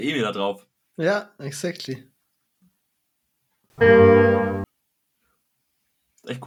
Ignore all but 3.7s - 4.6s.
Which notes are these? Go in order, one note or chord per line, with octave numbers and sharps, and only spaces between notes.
G2 A#3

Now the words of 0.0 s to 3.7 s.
Emil da drauf. ja, exactly.